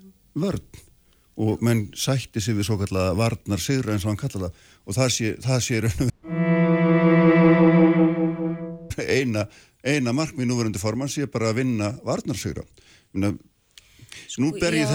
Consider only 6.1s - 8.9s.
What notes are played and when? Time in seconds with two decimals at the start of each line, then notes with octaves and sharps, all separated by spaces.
6.28 E3 F3